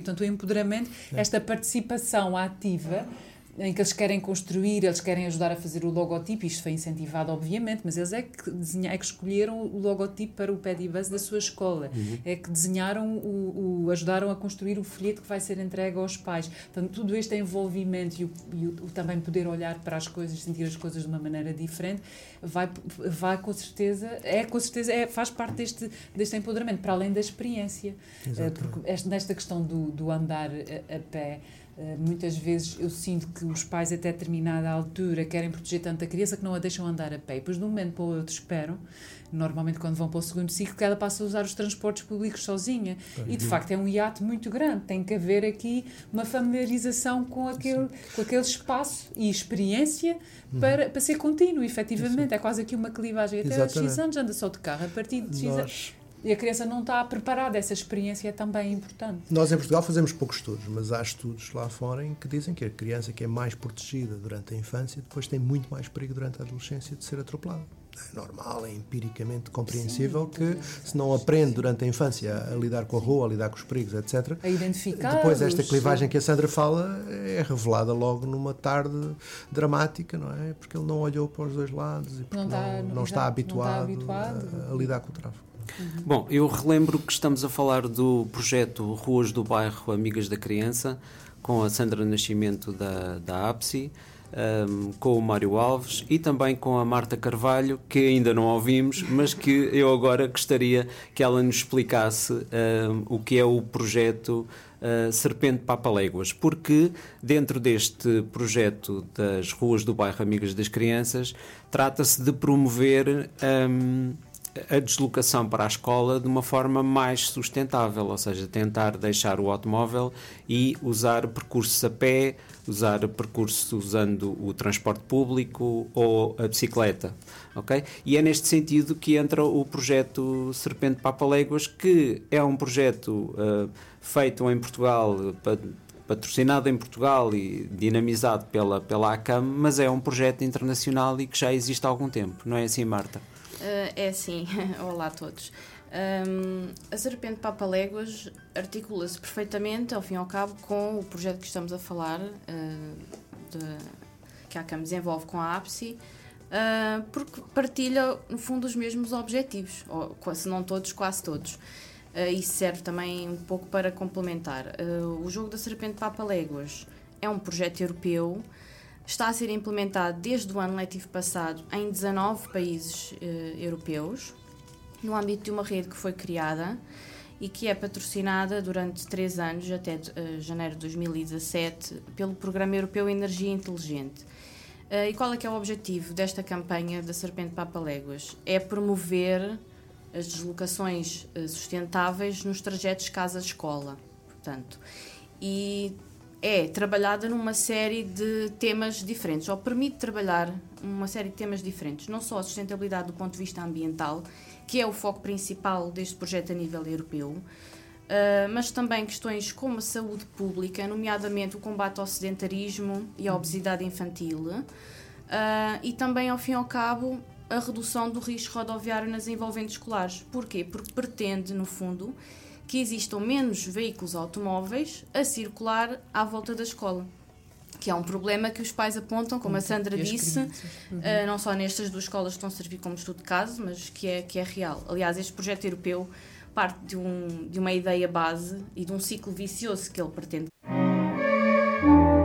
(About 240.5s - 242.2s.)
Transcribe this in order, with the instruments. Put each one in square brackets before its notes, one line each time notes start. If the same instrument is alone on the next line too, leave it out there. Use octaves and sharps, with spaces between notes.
[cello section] C3 F#3 D#4
A3 C#5 D5
[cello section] E2 [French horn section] D4